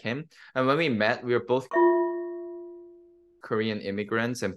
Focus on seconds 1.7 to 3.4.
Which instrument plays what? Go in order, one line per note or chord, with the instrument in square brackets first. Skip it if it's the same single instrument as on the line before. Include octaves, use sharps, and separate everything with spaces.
[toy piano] F4 E5 C#6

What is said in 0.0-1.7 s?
him. And when we met, we were both